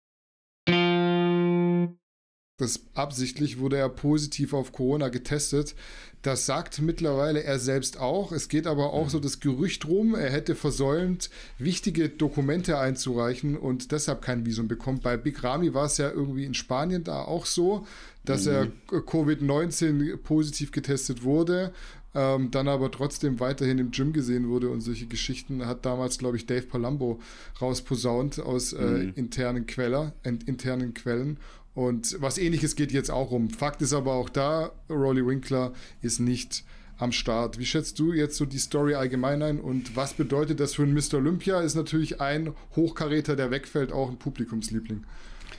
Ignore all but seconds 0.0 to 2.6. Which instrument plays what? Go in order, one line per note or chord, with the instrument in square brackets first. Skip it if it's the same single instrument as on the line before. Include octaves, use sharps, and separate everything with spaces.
[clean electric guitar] F3 F4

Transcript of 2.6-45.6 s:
das absichtlich, wurde er positiv auf Corona getestet. Das sagt mittlerweile er selbst auch. Es geht aber auch so das Gerücht rum, er hätte versäumt, wichtige Dokumente einzureichen und deshalb kein Visum bekommt. Bei Big Rami war es ja irgendwie in Spanien da auch so, dass mhm. er Covid-19 positiv getestet wurde, ähm, dann aber trotzdem weiterhin im Gym gesehen wurde und solche Geschichten hat damals, glaube ich, Dave Palumbo rausposaunt aus äh, mhm. internen, Queller, äh, internen Quellen. Und was ähnliches geht jetzt auch um. Fakt ist aber auch da, Rolly Winkler ist nicht am Start. Wie schätzt du jetzt so die Story allgemein ein und was bedeutet das für einen Mr. Olympia? Ist natürlich ein Hochkaräter, der wegfällt, auch ein Publikumsliebling.